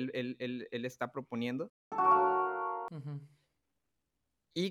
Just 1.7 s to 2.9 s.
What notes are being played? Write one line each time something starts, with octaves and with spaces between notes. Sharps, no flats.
A4
F#4
A#4
F5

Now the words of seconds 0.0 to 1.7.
él, él- él- él está proponiendo